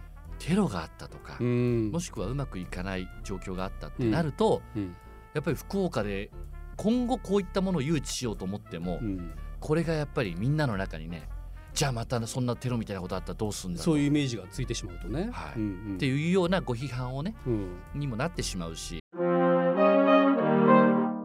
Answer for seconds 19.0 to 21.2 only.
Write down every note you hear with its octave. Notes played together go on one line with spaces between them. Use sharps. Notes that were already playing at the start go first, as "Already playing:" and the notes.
F3 C4
G3 C#4 D#5
D#5
D#3 G3 A#3 C#5
C5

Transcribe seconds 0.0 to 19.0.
テロがあったとか、うん、もしくはうまくいかない状況があったってなると、うん、やっぱり福岡で今後こういったものを誘致しようと思っても、うん、これがやっぱりみんなの中にねじゃあまたそんなテロみたいなことあったらどうすんだそういうイメージがついてしまうとね、はい。うんうん、っていうようなご批判をね、うん、にもなってしまうし。